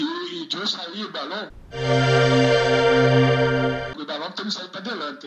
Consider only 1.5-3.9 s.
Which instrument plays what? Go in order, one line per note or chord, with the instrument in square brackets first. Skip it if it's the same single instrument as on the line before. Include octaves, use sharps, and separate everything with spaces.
[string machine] C3 A#4 D5 F5 G6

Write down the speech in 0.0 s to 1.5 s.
e eu saí o balão,